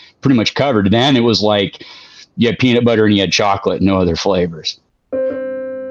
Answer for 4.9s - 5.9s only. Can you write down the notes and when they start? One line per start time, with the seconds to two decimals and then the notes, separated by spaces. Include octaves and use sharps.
5.13 C4
5.30 C4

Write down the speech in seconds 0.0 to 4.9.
pretty much covered. Then it was like you had peanut butter and you had chocolate, no other flavors.